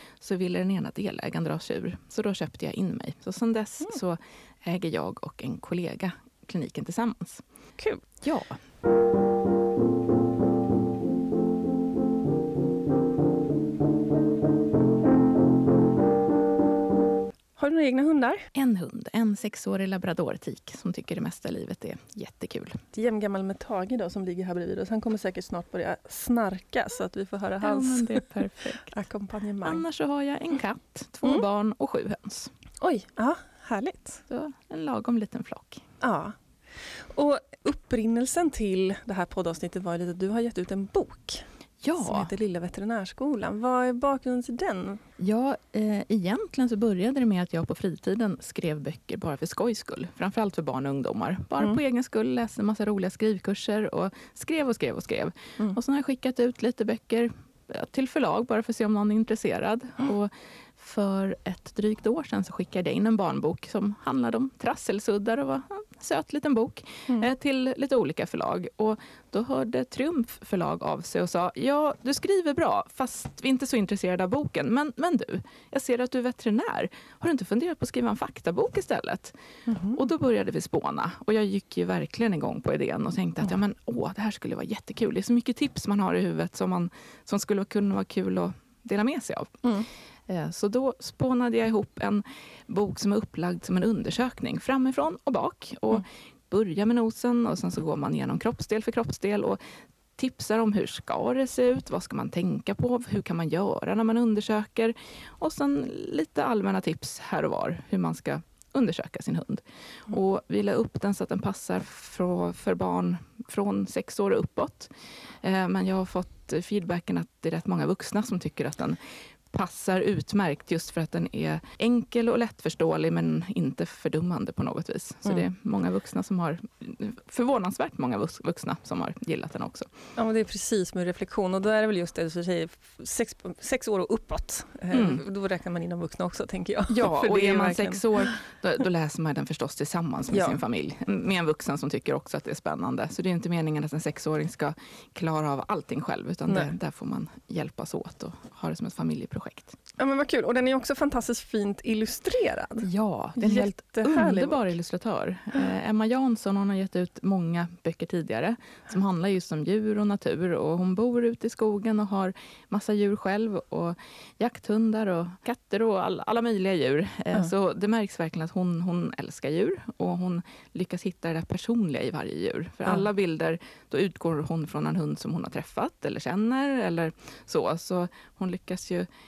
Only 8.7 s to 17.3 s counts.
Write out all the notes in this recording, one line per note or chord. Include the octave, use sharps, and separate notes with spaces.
G3 A#3 F4 A#4
G3 A#3 F4 A#4
G3 A#3 F4 A#4
A#2 G3 C4 F4 A4
A#2 G3 C4 F4 A4
A#2 G3 C4 F4 A4
A#2 G3 C4 F4 A4
F3 A3 C4
F3 A3 C4
F3 A3 C4
F3 A3 C4
D3 F3 C4 G4 A#4
D3 F3 C4 G4 A#4
D3 F3 C4 G4 A#4
D3 F3 C4 G4 A#4
D3 A3 D#4
D3 A3 D#4
D3 A3 D#4
D3 A3 D#4
C3 F3 A3 C4 D#4
C3 F3 A3 C4 D#4
C3 F3 A3 C4 D#4
C3 F3 A3 C4 D#4
G3 A#3 D4
G3 A#3 D4
G3 A#3 D4
G3 A#3 D4